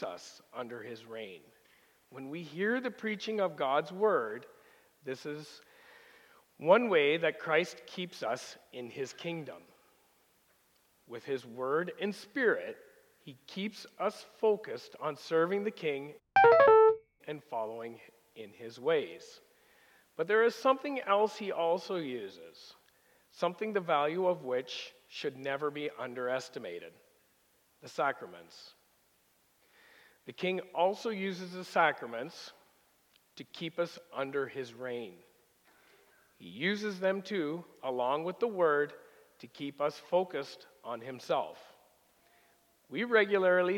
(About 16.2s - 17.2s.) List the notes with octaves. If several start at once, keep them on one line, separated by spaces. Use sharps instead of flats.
G5
A#4
E5
C#5
A4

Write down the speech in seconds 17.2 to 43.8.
and following in his ways. But there is something else he also uses, something the value of which should never be underestimated the sacraments. The king also uses the sacraments to keep us under his reign. He uses them too, along with the word, to keep us focused on himself. We regularly